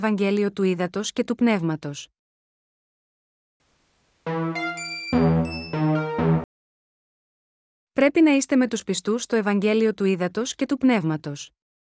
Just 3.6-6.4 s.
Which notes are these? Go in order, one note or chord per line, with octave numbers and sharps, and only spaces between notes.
E3
F5
D7
E2
E7
D#3
A#4
E2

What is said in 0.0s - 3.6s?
Ευαγγέλιο του Ήδατος και του Πνεύματος.